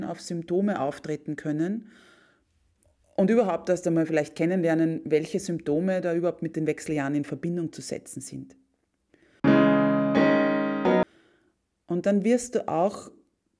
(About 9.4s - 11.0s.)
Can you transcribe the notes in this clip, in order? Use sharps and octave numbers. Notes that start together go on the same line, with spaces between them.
C#3 E3 G#3
D#3 G#3 C#4
F#3 B3 D#4 A#4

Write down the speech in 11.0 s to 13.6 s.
Und dann wirst du auch